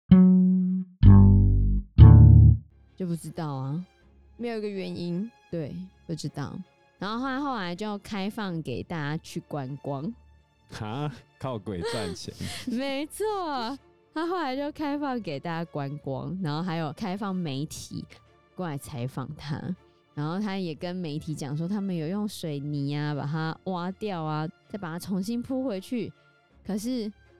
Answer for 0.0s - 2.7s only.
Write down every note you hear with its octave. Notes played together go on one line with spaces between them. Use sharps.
F#3
G1 G2
D#2 A2 D3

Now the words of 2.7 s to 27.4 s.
就不知道啊，没有一个原因。对，不知道。然后后来后来就开放给大家去观光，啊，靠鬼赚钱？没错，他后来就开放给大家观光，然后还有开放媒体过来采访他，然后他也跟媒体讲说，他们有用水泥啊把它挖掉啊，再把它重新铺回去。可是